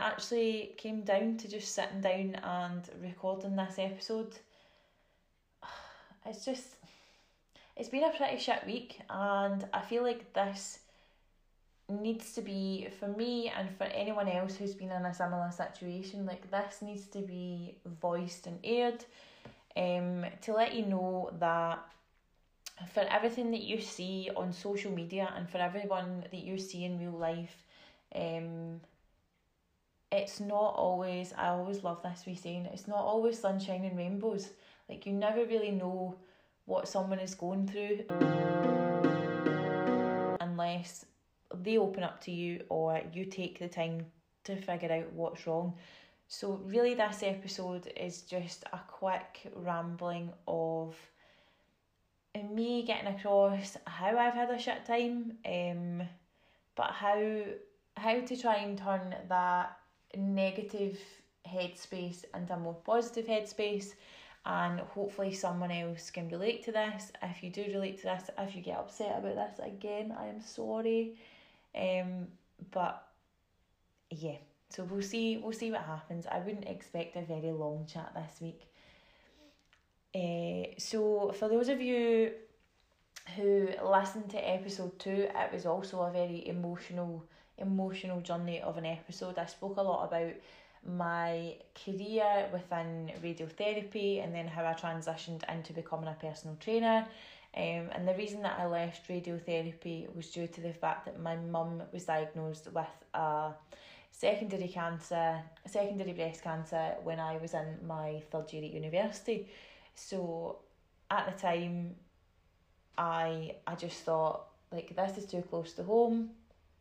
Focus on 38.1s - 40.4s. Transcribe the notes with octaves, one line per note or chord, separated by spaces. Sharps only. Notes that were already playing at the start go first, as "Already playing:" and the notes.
Already playing: D#3 F3
D#3
B3
D#3
D#3 F#3
B3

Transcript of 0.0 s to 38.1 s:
actually came down to just sitting down and recording this episode, it's just, it's been a pretty shit week. And I feel like this needs to be, for me and for anyone else who's been in a similar situation, like this needs to be voiced and aired um, to let you know that for everything that you see on social media and for everyone that you see in real life, um, it's not always I always love this we saying it's not always sunshine and rainbows. Like you never really know what someone is going through